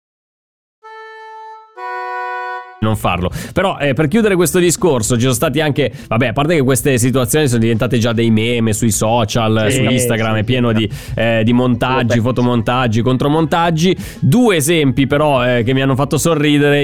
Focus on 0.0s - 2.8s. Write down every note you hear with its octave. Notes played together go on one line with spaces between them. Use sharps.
A4
F#4 B4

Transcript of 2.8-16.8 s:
non farlo. Però eh, per chiudere questo discorso ci sono stati anche, vabbè, a parte che queste situazioni sono diventate già dei meme sui social, Sì, su Instagram, sì, è pieno di, eh, di montaggi, Sì. fotomontaggi, contromontaggi. Due esempi però eh, che mi hanno fatto sorridere.